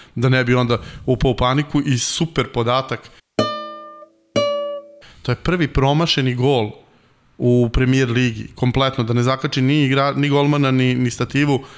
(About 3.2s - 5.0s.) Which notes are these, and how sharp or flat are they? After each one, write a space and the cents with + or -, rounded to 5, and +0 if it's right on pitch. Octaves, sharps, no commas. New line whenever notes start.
D5 +35
D5 -30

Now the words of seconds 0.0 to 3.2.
da ne bi onda upao u paniku i super podatak